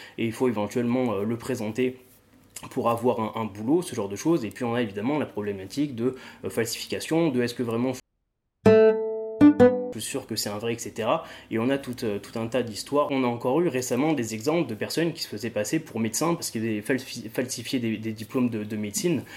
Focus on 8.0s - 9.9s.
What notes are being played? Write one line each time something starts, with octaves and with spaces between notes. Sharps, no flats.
A3
D4
B3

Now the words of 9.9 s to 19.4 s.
suis sûr que c'est un vrai, etc. Et on a tout, euh, tout un tas d'histoires. On a encore eu récemment des exemples de personnes qui se faisaient passer pour médecins parce qu'ils avaient falsifié des, diplômes de, médecine.